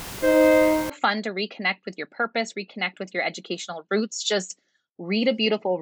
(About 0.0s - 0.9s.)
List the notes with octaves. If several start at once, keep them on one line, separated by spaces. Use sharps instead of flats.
D#4 C5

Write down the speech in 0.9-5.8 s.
fun to reconnect with your purpose, reconnect with your educational roots, just read a beautiful